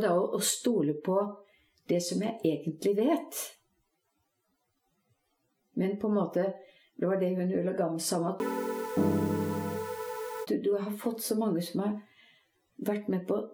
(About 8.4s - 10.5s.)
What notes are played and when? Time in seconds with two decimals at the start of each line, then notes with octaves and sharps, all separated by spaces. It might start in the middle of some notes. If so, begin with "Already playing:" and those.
Already playing: G3 A#3 C#4 A4 B4
8.97 G2 E3 G#3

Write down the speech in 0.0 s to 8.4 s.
da å, å stole på det som jeg egentlig vet. Men på en måte Det var det hun Ulla Gam sa, at